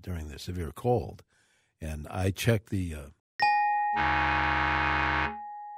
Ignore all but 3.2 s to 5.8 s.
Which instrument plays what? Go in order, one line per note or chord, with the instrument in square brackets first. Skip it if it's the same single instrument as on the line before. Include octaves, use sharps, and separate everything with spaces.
[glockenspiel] G#5 A#6
[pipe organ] D2 C#3 D#4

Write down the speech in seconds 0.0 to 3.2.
during the severe cold. And I checked the uh,